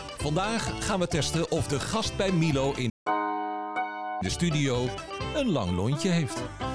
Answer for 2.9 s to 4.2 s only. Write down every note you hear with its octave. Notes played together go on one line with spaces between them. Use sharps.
G#3 D#4 F#5
F#5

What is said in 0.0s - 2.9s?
Vandaag gaan we testen of de gast bij Milo in